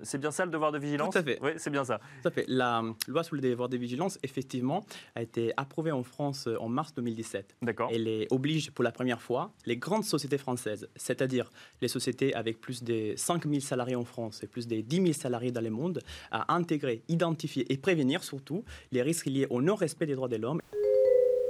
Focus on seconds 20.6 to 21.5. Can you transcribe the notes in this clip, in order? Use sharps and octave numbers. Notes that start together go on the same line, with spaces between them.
G#4
C5
C5
B4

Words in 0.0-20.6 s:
C'est bien ça le devoir de vigilance? Tout à fait. Oui, c'est bien ça. Tout à fait. La loi sur le devoir de vigilance, effectivement, a été approuvée en France en mars 2017. D'accord. Elle oblige pour la première fois les grandes sociétés françaises, c'est-à-dire les sociétés avec plus de 5 000 salariés en France et plus de 10 000 salariés dans le monde, à intégrer, identifier et prévenir surtout les risques liés au non-respect des droits de l'homme